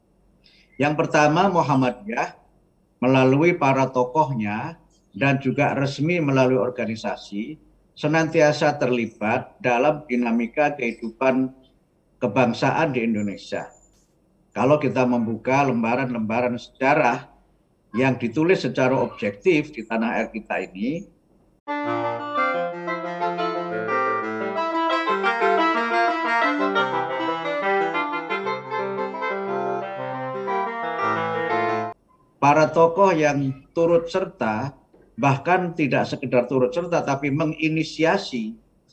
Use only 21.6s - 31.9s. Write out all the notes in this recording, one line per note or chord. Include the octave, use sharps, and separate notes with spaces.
D4
A#2
D4
D4
C4 D5 F5
F3
F3
E4 C5 E5
F3
F3 F4 A4
E4 F4 A4
F3
A2
C4 G4 A#4
A2
A2
G3
E4
E4
E4 C5 E5
G3 A4 C5
A#3 G4 A#4
G3 F4 A4
E4
A#3
A#3 F4
E4
A#3
D4 C5 E5
G3 C5 E5
C3 A#4 D5
E3 E4 G4
C3
E4
E3
D4
G3
E3
D4 F4
E3 F4
G3 F4 A4
C3 A4 C5
C3
A4 C5
G3
C4 A4 C5
E4
A4 C5
G3
C3 F4 A4
G3
G3
C3
C4
G3
A#3 E4 G4
A#3
E3
A2 G4 A#4
E3
A#3
A2 F4 A4
A2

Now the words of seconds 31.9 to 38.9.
para tokoh yang turut serta bahkan tidak sekedar turut serta tapi menginisiasi